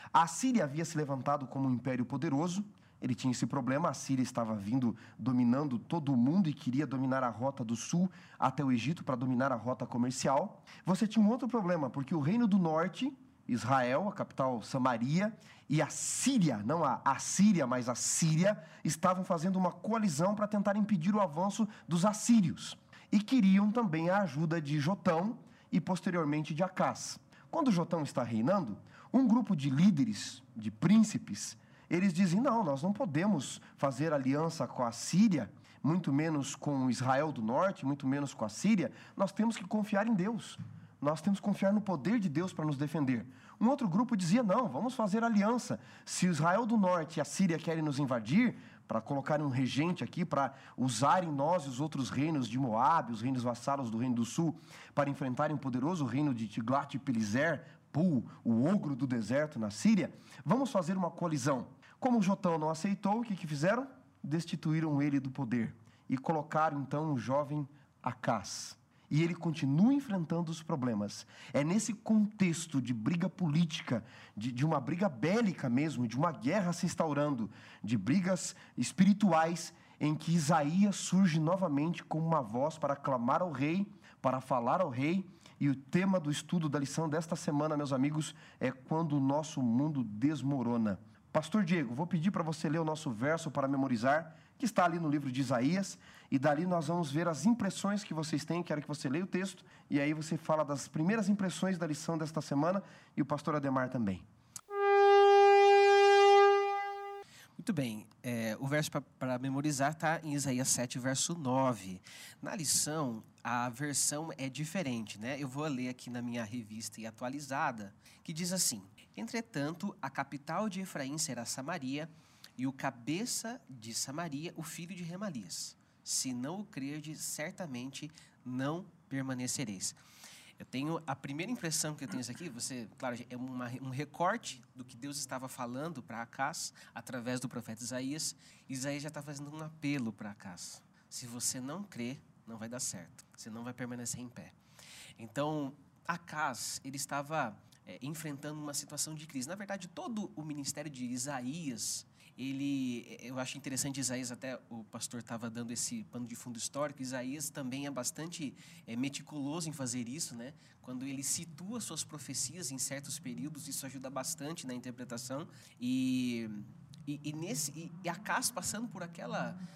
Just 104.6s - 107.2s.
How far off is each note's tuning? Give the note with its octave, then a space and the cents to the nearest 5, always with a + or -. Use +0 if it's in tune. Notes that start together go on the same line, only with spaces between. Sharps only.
G4 +40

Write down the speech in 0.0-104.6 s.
A Síria havia se levantado como um império poderoso, ele tinha esse problema, a Síria estava vindo dominando todo o mundo e queria dominar a rota do sul até o Egito para dominar a rota comercial. Você tinha um outro problema, porque o reino do norte, Israel, a capital Samaria, e a Síria, não a Assíria, mas a Síria, estavam fazendo uma coalizão para tentar impedir o avanço dos assírios. E queriam também a ajuda de Jotão e posteriormente de Acás. Quando Jotão está reinando, um grupo de líderes, de príncipes, eles dizem: não, nós não podemos fazer aliança com a Síria, muito menos com Israel do norte, muito menos com a Síria, nós temos que confiar em Deus nós temos que confiar no poder de Deus para nos defender. Um outro grupo dizia: não, vamos fazer aliança. Se Israel do Norte e a Síria querem nos invadir, para colocarem um regente aqui, para usarem nós e os outros reinos de Moab, os reinos vassalos do Reino do Sul, para enfrentarem o poderoso reino de Tiglat-Pileser, Pul, o ogro do deserto na Síria, vamos fazer uma colisão. Como Jotão não aceitou, o que, que fizeram? Destituíram ele do poder e colocaram então o jovem Acás e ele continua enfrentando os problemas. É nesse contexto de briga política, de, de uma briga bélica mesmo, de uma guerra se instaurando, de brigas espirituais, em que Isaías surge novamente com uma voz para clamar ao rei, para falar ao rei. E o tema do estudo da lição desta semana, meus amigos, é quando o nosso mundo desmorona. Pastor Diego, vou pedir para você ler o nosso verso para memorizar que está ali no livro de Isaías, e dali nós vamos ver as impressões que vocês têm. Quero que você leia o texto, e aí você fala das primeiras impressões da lição desta semana, e o pastor Ademar também.